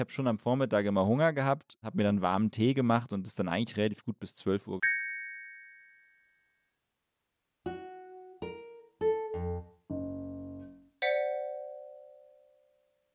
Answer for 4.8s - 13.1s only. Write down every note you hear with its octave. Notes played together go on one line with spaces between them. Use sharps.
G6 G#6 A#6 C#7
F#4
A#4
A4
F2
F#1
C5 D5 F#5 B6 C#7